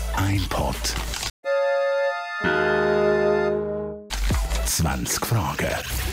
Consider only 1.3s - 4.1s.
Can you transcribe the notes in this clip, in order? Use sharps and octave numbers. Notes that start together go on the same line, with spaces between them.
C#5 F5 A5 D#6
D#2 G#3 F#4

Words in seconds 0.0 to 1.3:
ein Pod,